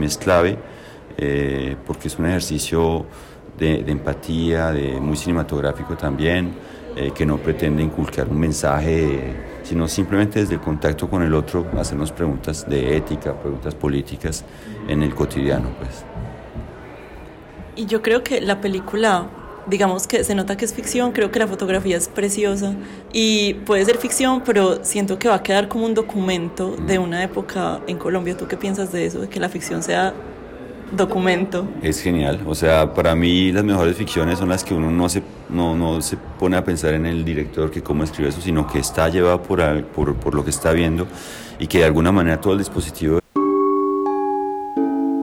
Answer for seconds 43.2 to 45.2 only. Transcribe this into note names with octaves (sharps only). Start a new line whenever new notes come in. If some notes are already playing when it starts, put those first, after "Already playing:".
D4 G4 C#6
G#5
C#4 E4 A4